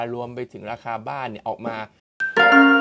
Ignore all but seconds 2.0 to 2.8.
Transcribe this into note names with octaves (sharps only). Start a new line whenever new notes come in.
G6
A#4 F5 A6
C#4 F6